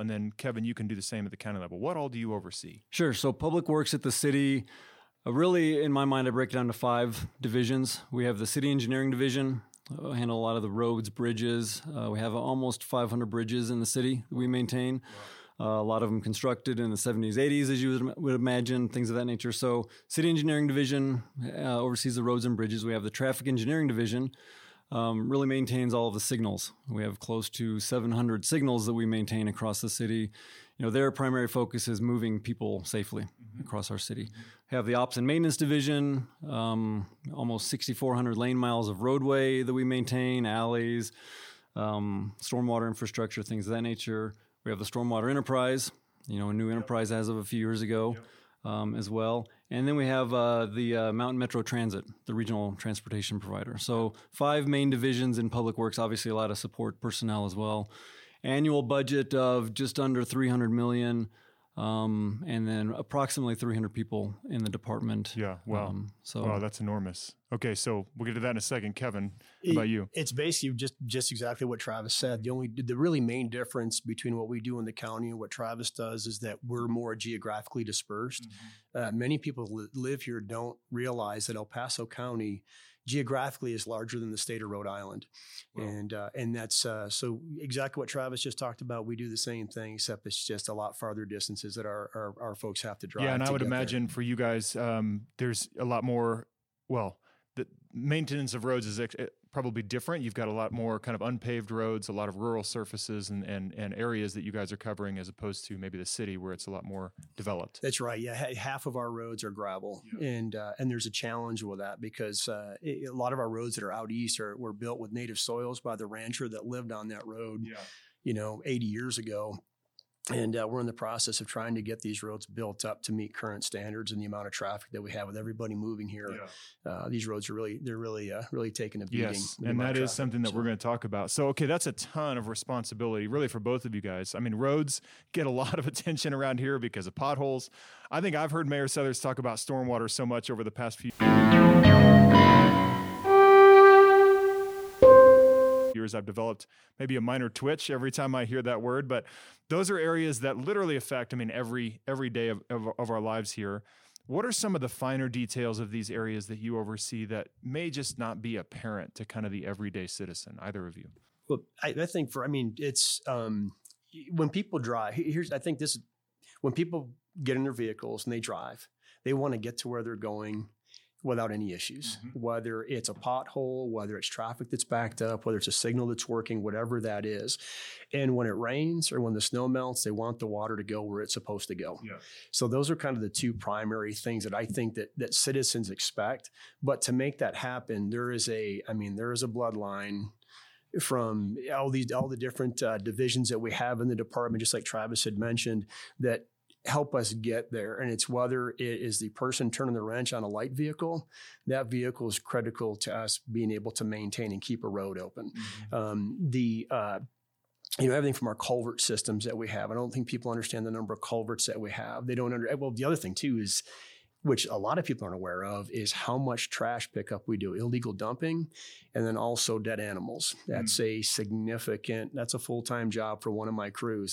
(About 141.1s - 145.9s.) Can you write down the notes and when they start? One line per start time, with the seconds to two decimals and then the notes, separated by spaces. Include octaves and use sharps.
141.21 G#1 A2
141.51 E2 F3
141.85 C#2 G2 D#5
142.31 F#1 B1 B5
143.27 G4
145.03 C5